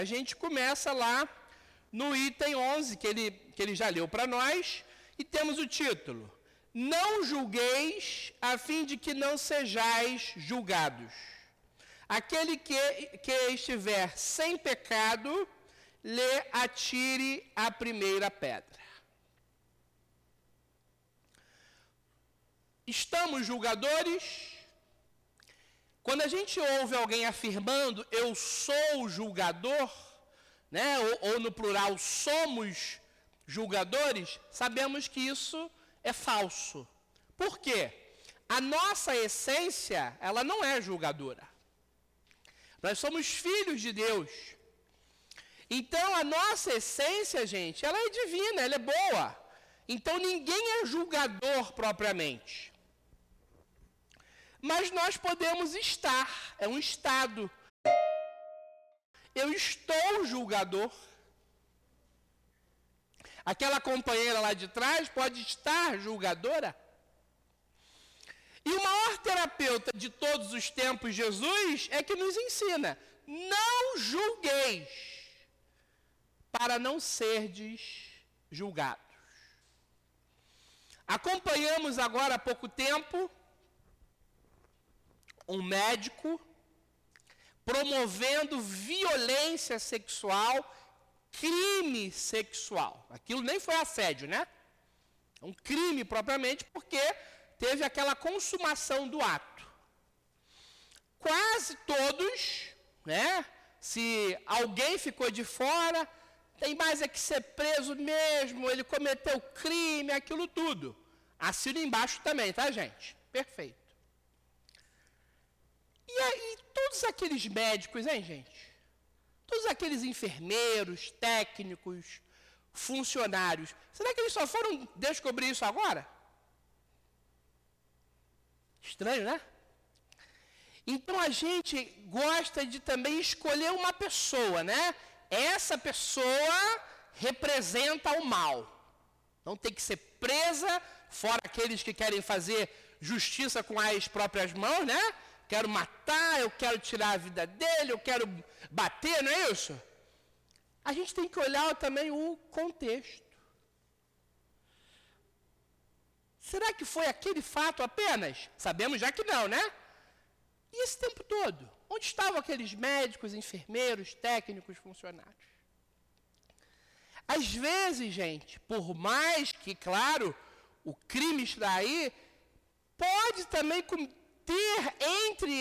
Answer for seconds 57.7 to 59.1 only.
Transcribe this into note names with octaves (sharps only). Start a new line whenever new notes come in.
D#5 F5